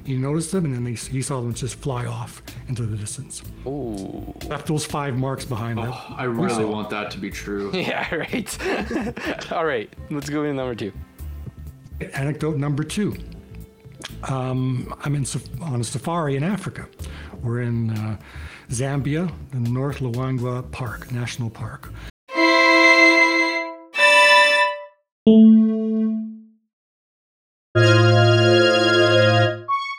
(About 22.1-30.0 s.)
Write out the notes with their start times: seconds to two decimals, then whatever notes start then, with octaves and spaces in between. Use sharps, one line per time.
22.34 E4 C5 C7
23.97 D5 B5 E6 A6
25.27 A3
27.75 A2 F4 C5 D#5 F6 G#6
29.68 C#6